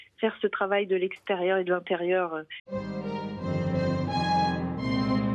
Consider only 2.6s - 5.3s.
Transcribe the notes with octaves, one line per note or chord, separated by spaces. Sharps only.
G#1 G#2 G3 C5
A#4
G1 F2 D#3 G3 C4 C5
C5
F2 C3 D#3 G3 C4 G#5
C2 A#2 G#3 C4 C6